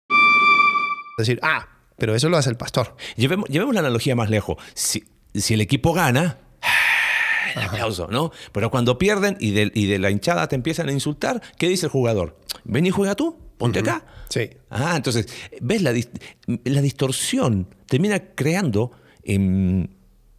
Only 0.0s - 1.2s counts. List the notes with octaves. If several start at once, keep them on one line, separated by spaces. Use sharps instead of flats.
D6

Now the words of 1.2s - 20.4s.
decir, ah, pero eso lo hace el pastor. Llevemos, la analogía más lejos. Si, el equipo gana, el aplauso, ¿no? Pero cuando pierden y de, y de la hinchada te empiezan a insultar, ¿qué dice el jugador? Ven y juega tú ponte acá. Sí. Ah, entonces, ¿ves la, la distorsión? Termina creando em,